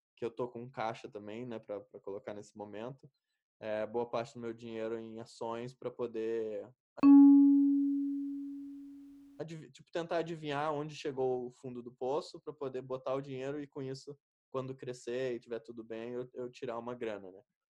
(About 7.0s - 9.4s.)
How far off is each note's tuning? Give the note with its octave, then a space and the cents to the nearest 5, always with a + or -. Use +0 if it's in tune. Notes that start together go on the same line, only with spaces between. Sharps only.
C#4 +20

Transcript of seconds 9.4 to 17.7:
tipo tentar adivinhar onde chegou o fundo do poço para poder botar o dinheiro e com isso quando crescer e tiver tudo bem, eu, eu tirar uma grana, né?